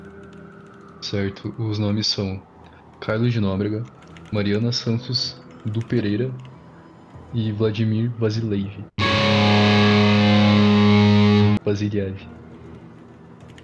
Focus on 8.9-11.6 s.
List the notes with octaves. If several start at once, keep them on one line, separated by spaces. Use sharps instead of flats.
G#2 C#5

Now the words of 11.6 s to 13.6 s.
Vasiliev.